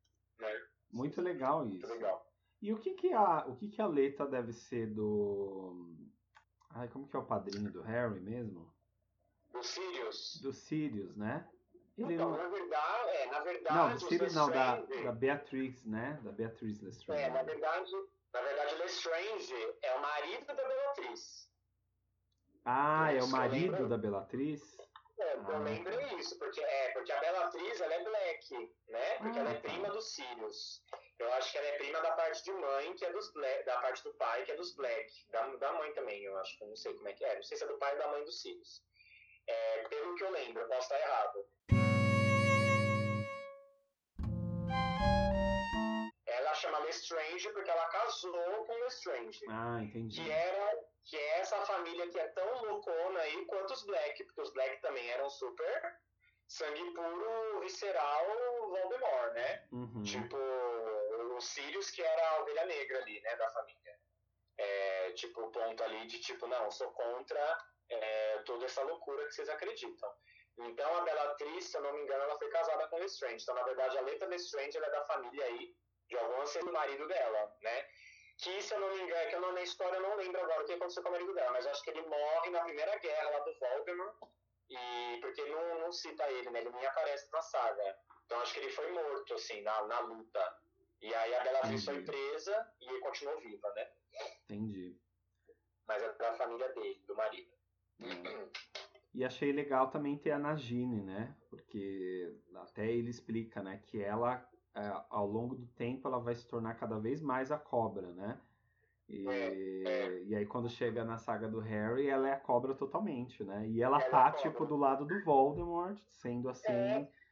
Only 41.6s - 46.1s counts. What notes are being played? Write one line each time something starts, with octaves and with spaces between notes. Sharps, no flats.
G#2 B2 F#3 C#5
A1 D#2 F3
G5 C6
D#1 A#1 G3 G#5
A#5
A3 E4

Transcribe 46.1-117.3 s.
Ela chama Lestrange porque ela casou com Lestrange. Ah, entendi. Que, era, que é essa família que é tão loucona aí quanto os Black, porque os Black também eram super sangue puro, visceral Voldemort, né? Uhum. Tipo, o Sirius que era a ovelha negra ali, né, da família. é, tipo, o ponto ali de tipo, não, sou contra é, toda essa loucura que vocês acreditam. Então, a Bellatrix, se eu não me engano, ela foi casada com o Lestrange. Então, na verdade, a letra Lestrange ela é da família aí, de algum ser do marido dela, né? Que, se eu não me engano, que eu não, na história eu não lembro agora o que aconteceu com o marido dela, mas acho que ele morre na primeira guerra lá do Voldemort, e, porque ele não, não cita ele, né? Ele nem aparece na saga. Então, acho que ele foi morto, assim, na, na luta. E aí a Bellatrix foi presa e continuou viva, né? Entendi. Mas é da família dele, do marido. E achei legal também ter a Nagini, né? Porque até ele explica, né, que ela é, ao longo do tempo ela vai se tornar cada vez mais a cobra, né? E, é, e aí quando chega na saga do Harry, ela é a cobra totalmente, né? E ela, ela tá é tipo do lado do Voldemort, sendo assim, é.